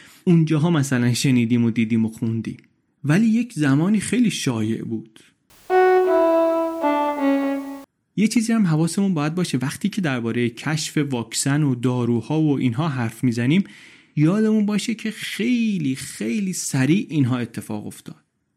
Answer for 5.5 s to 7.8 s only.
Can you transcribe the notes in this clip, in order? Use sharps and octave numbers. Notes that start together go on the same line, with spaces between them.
F#4
E4
D4
C#4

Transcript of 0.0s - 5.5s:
اونجاها مثلا شنیدیم و دیدیم و خوندیم. ولی یک زمانی خیلی شایع بود.